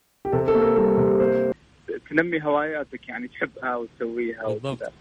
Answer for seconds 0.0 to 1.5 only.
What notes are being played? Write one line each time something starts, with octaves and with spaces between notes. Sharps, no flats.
G4
C3 A4
A4
A#3
A#4
G3 A4
C3
A#3 C5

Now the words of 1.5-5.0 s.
تنمي هواياتك يعني تحبها وتسويها بالضبط.